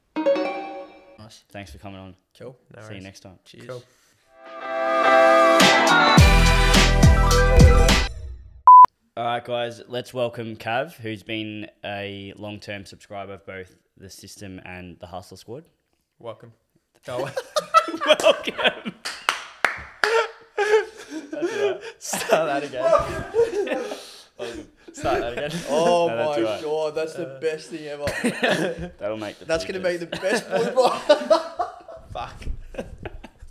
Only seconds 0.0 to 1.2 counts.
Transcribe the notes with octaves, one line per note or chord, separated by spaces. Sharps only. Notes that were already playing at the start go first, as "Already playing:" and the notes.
D#4
C#5
F#4
G5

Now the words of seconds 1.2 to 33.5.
Nice. Thanks for coming on. cool. No See you next time. Cheers. Cool. All right, guys, let's welcome Kav, who's been a long term subscriber of both the system and the Hussla Squad. Welcome. Go. welcome. Start that again. Start that again. Oh No, that's my alright. god, that's the best thing ever. That'll make the That's gonna make the best blue bar. Fuck.